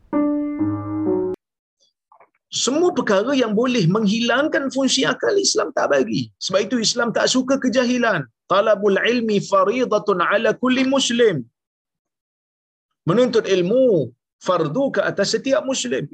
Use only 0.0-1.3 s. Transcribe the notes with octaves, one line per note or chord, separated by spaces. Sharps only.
D4
G#2
F#3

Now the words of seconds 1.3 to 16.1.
Semua perkara yang boleh menghilangkan fungsi akal Islam tak bagi. Sebab itu Islam tak suka kejahilan. Talabul ilmi faridatun ala kulli muslim. Menuntut ilmu fardu ke atas setiap muslim.